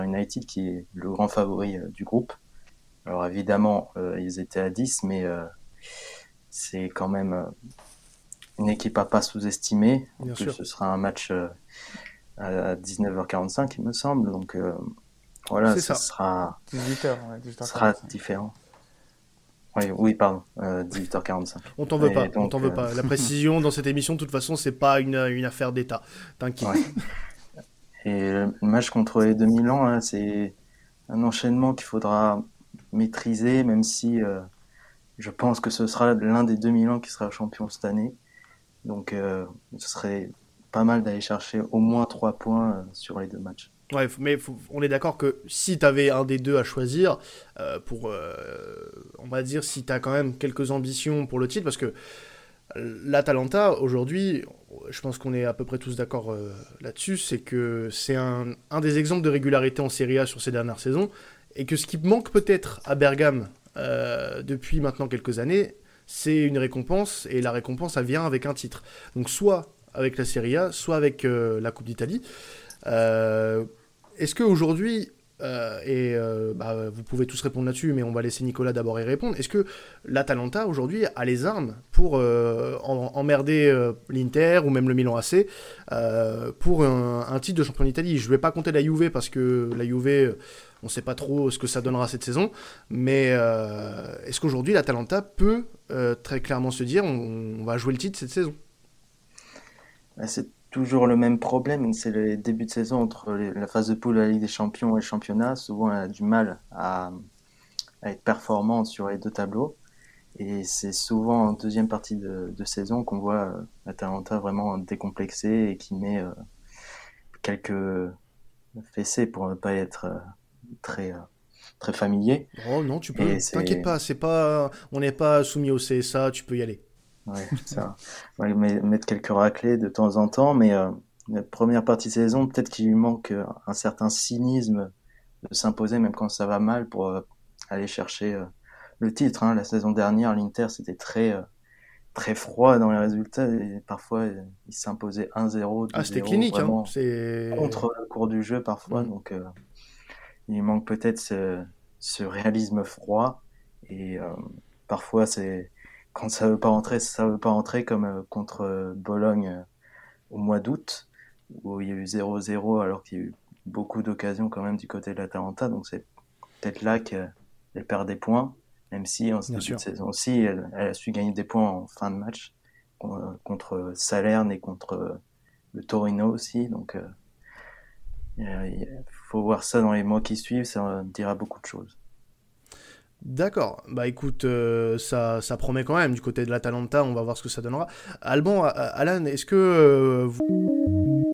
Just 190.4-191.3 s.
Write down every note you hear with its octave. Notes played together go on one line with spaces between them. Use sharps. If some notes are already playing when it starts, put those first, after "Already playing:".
Already playing: D#4
F#3
C#4
F#2
C#3